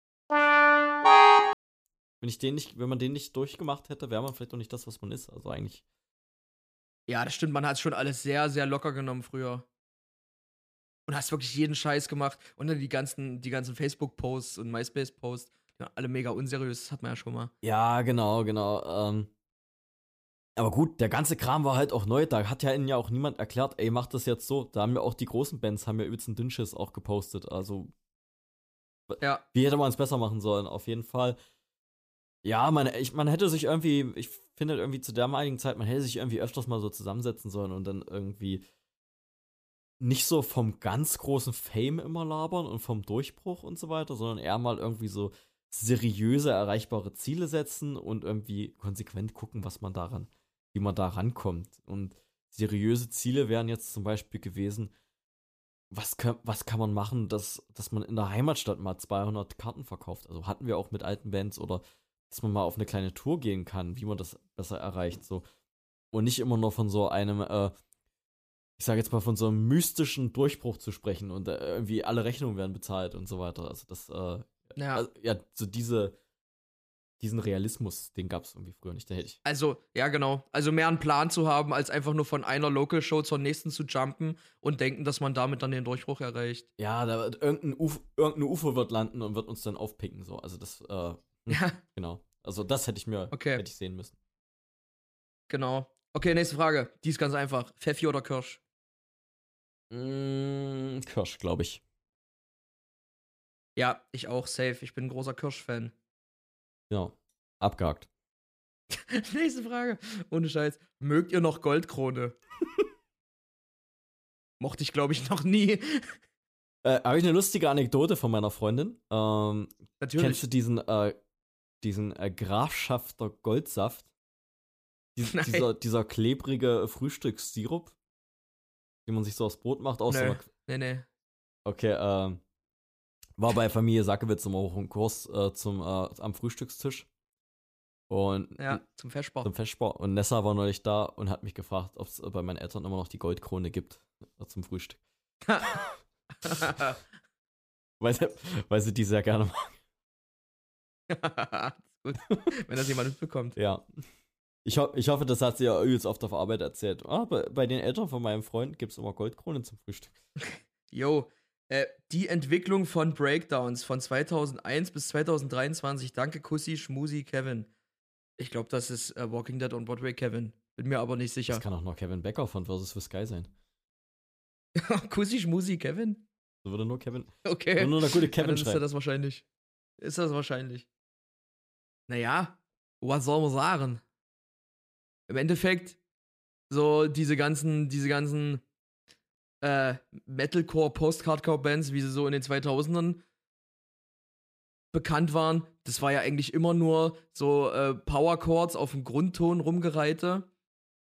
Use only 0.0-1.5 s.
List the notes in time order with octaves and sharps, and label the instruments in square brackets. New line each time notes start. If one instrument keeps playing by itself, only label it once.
[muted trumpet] D4
[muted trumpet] G#4 [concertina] G5 A#5 C#6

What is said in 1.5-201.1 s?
wenn ich den nicht, wenn man den nicht durchgemacht hätte, wäre man vielleicht auch nicht das, was man ist. Also eigentlich. Ja, das stimmt, man hat schon alles sehr, sehr locker genommen früher. Und hast wirklich jeden Scheiß gemacht. Und dann die ganzen, die ganzen Facebook-Posts und MySpace-Posts, die waren alle mega unseriös, das hat man ja schon mal. Ja, genau, genau. Ähm, aber gut, der ganze Kram war halt auch neu. Da hat ja ihnen ja auch niemand erklärt, ey, mach das jetzt so. Da haben ja auch die großen Bands, haben ja übelst einen Dünnschiss auch gepostet. Also, Ja, wie hätte man es besser machen sollen? Auf jeden Fall. Ja, man, ich, man hätte sich irgendwie, ich finde irgendwie zu damaligen Zeit, man hätte sich irgendwie öfters mal so zusammensetzen sollen und dann irgendwie nicht so vom ganz großen Fame immer labern und vom Durchbruch und so weiter, sondern eher mal irgendwie so seriöse, erreichbare Ziele setzen und irgendwie konsequent gucken, was man daran, wie man da rankommt. Und seriöse Ziele wären jetzt zum Beispiel gewesen, was kann, was kann man machen, dass, dass man in der Heimatstadt mal 200 Karten verkauft? Also hatten wir auch mit alten Bands oder dass man mal auf eine kleine Tour gehen kann, wie man das besser erreicht, so. Und nicht immer nur von so einem, äh, ich sage jetzt mal von so einem mystischen Durchbruch zu sprechen und äh, irgendwie alle Rechnungen werden bezahlt und so weiter. Also das, äh, ja. also, ja, so diese, diesen Realismus, den gab es irgendwie früher nicht. Den hätte ich. Also, ja, genau. Also mehr einen Plan zu haben, als einfach nur von einer Local-Show zur nächsten zu jumpen und denken, dass man damit dann den Durchbruch erreicht. Ja, da wird irgendein, Uf irgendein UFO wird landen und wird uns dann aufpicken, so. Also das, äh, Ja, genau. Also das hätte ich mir, Okay. hätte ich sehen müssen. genau. Okay, nächste Frage. Die ist ganz einfach. Pfeffi oder Kirsch? Mm, Kirsch, glaube ich. Ja, ich auch, safe. Ich bin ein großer Kirsch-Fan. Ja. Abgehakt. Nächste Frage. Ohne Scheiß. Mögt ihr noch Goldkrone? Mochte ich, glaube ich, noch nie. Äh, Habe ich eine lustige Anekdote von meiner Freundin. Ähm, Natürlich. Kennst du diesen, äh, diesen äh, Grafschafter Goldsaft? Dies, Nein. dieser, dieser klebrige Frühstückssirup, den man sich so aufs Brot macht, aus so Nö. einer Nee, nee. Okay, ähm, war bei Familie Sackewitz immer auch ein Kurs äh, zum, äh, am Frühstückstisch. Und Ja, zum Feschbar. zum Festspar. Und Nessa war neulich da und hat mich gefragt, ob es bei meinen Eltern immer noch die Goldkrone gibt äh, zum Frühstück. Weil sie, weil sie die sehr gerne mag. Gut, wenn das jemand mitbekommt. Ja. Ich, ho ich hoffe, das hat sie ja übelst oft auf Arbeit erzählt. Ah, bei, bei den Eltern von meinem Freund gibt es immer Goldkronen zum Frühstück. Jo, äh, die Entwicklung von Breakdowns von 2001 bis 2023. Danke, Kussi, Schmusi, Kevin. Ich glaube, das ist äh, Walking Dead on Broadway Kevin. Bin mir aber nicht sicher. Das kann auch noch Kevin Becker von Versus for Sky sein. Kussi, Schmusi, Kevin? So würde nur Kevin. Okay. Würde nur eine gute Kevin ja, dann ist er das wahrscheinlich. Ist das wahrscheinlich. Naja, was soll man sagen? Im Endeffekt, so diese ganzen, diese ganzen äh, Metalcore, Post-Hardcore-Bands, wie sie so in den 2000ern bekannt waren, das war ja eigentlich immer nur so äh, Power Chords auf dem Grundton rumgereihte.